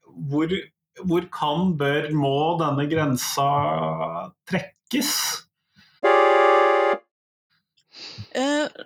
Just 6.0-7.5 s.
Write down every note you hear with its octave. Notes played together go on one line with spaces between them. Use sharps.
F4 G4 G#4 C#5 D5 F5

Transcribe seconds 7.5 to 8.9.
Eh,